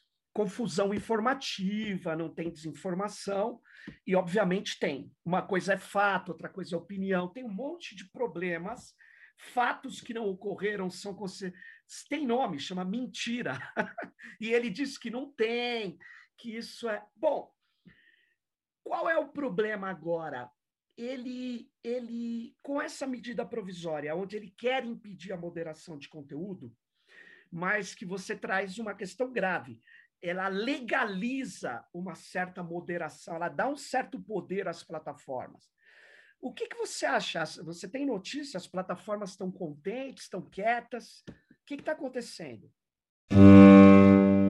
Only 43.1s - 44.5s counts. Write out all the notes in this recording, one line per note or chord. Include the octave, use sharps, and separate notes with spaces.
G2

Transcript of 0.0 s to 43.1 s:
confusão informativa, não tem desinformação, e obviamente tem. Uma coisa é fato, outra coisa é opinião, tem um monte de problemas fatos que não ocorreram são tem nome, chama mentira. e ele diz que não tem, que isso é. Bom, qual é o problema agora? Ele, ele, com essa medida provisória, onde ele quer impedir a moderação de conteúdo, mas que você traz uma questão grave. Ela legaliza uma certa moderação, ela dá um certo poder às plataformas. O que, que você acha? Você tem notícias? As plataformas estão contentes, estão quietas? O que está acontecendo?